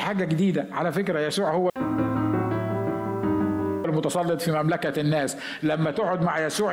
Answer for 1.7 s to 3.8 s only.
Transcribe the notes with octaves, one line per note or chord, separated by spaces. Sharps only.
C4
A2 D#4
A2 C4
A2 D#4
F#3 F#4
A2 E4
G3
A2
G3
G2 D#4
G2
G3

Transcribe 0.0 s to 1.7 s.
حاجة جديدة. على فكرة يسوع هو